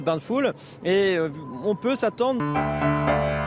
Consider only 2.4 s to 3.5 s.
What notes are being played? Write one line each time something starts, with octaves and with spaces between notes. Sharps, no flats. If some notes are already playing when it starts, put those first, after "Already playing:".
Already playing: D3
D2 E5 G5
D3 E5
D2 D5 F5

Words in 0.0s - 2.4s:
bain de foule. Et on peut s'attendre